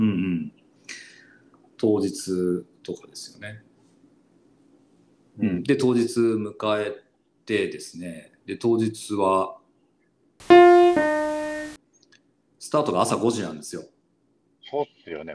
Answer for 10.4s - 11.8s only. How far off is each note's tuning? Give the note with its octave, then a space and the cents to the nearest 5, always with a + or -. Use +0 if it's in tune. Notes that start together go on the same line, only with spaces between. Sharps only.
F4 +10
D#4 -45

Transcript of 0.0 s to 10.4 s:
うんうん。当日とかですよね。うん、で、当日迎えてですね、で、当日は、